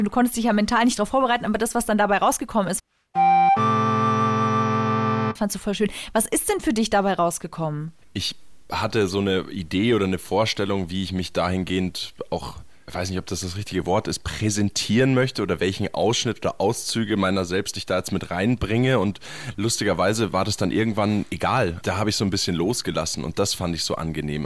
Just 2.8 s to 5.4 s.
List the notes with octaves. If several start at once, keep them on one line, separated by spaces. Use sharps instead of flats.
F3 G5
A2 C3 A3 D6